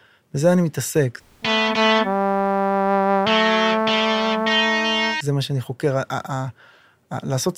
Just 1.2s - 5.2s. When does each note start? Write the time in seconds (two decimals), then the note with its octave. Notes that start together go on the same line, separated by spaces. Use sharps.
1.45 A3 B3
1.75 A3 B3
2.06 G3
3.26 F#3 A3
3.88 G3
4.47 D#4